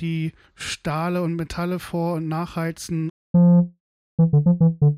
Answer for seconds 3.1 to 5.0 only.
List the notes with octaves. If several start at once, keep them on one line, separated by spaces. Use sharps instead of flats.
F3
E3
D3
F3
E3
D3